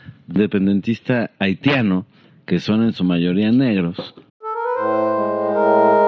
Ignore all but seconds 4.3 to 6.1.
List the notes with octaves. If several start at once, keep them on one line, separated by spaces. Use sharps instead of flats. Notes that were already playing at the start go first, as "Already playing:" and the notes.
A4
A#4
B4
A2 C5
G#3
A2 A#4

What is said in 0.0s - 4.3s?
dependentista haitiano, que son en su mayoría negros,